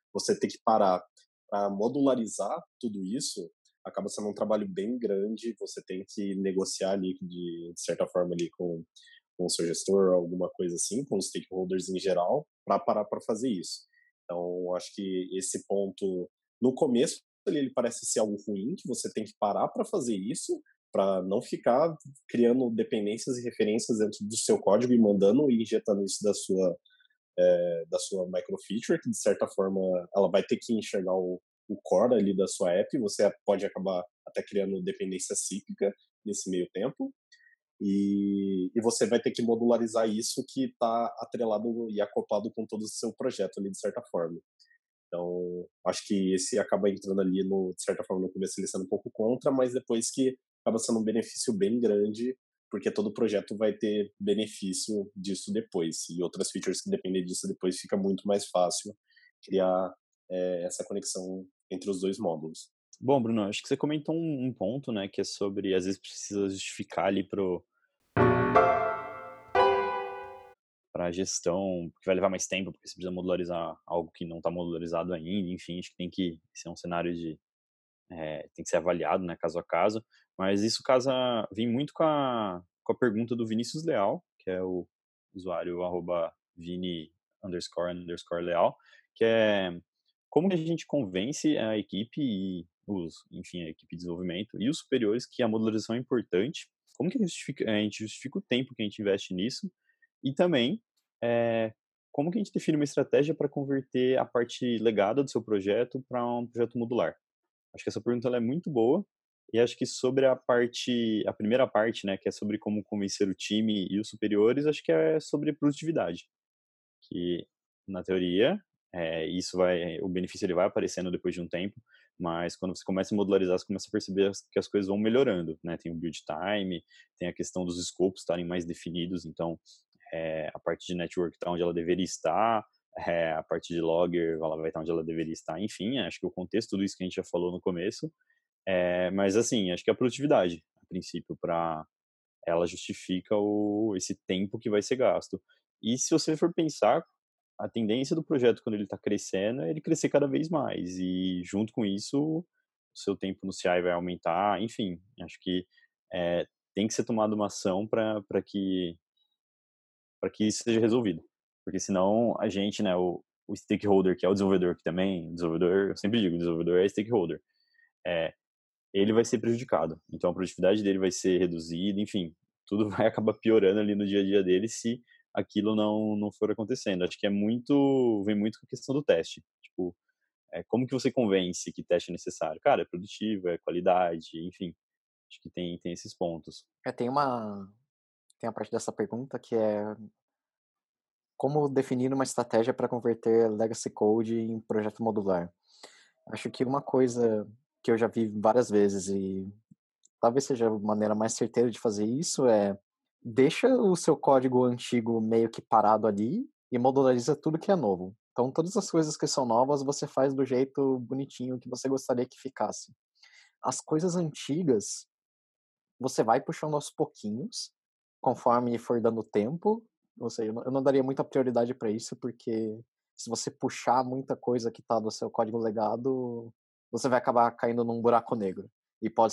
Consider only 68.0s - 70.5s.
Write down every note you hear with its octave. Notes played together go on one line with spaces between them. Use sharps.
A#1 B2 D4 C#6
A4 C5 E5 F5 D6
G4 B4 C5 G#5 B5